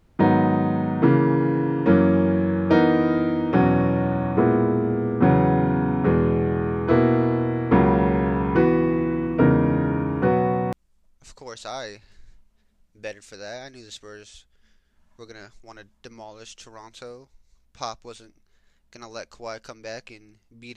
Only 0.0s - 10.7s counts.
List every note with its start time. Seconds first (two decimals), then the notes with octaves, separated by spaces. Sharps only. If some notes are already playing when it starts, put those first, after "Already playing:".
0.19 G#2 D#3 F#3 B3 D#4
1.02 C#3 E3 A#3
1.86 F#2 E3 A#3 C#4
2.70 E3 B3 D#4 A#4
3.53 E2 B2 F#3 C#4 F#4
4.37 A#2 G#3 B3 E4
5.21 E2 C#3 F#3 B3
6.04 E2 B2 G#3
6.88 B2 A#3 E4 B4
7.71 C#2 C#3 F#3 A#3
8.55 E3 B3 F#4 B4
9.38 E2 C#3 G#3 D#4 A#4
10.22 B2 F#3 B3 F#4 B4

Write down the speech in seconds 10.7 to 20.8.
Of course, I betted for that. I knew the Spurs were gonna want to demolish Toronto. Pop wasn't gonna let Kawhi come back and beat